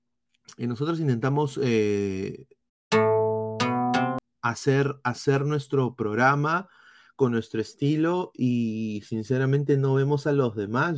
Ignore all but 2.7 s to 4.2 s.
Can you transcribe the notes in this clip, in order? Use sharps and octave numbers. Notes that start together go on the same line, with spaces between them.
A2 A3
B2 B3
C3 C4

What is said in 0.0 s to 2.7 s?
nosotros intentamos eh,